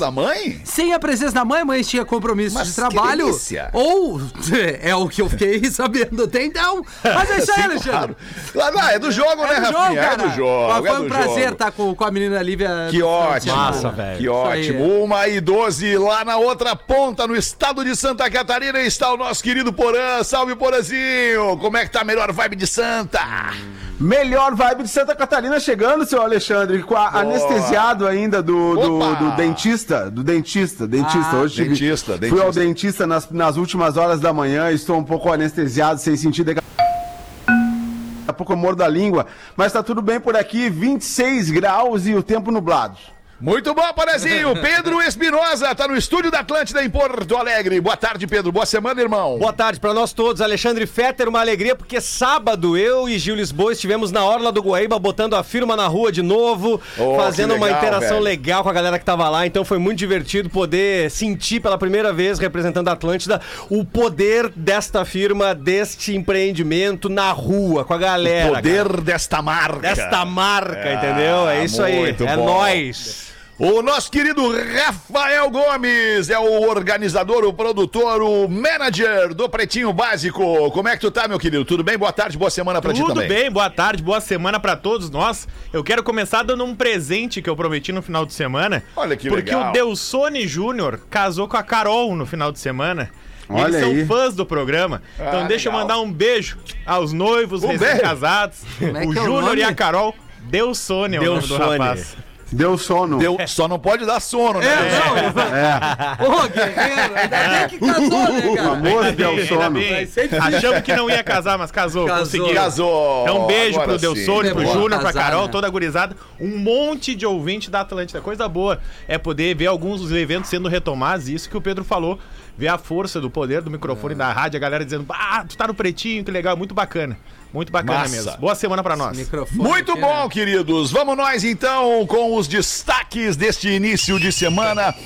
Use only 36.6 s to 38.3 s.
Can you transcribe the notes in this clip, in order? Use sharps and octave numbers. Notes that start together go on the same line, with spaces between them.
F5
A#3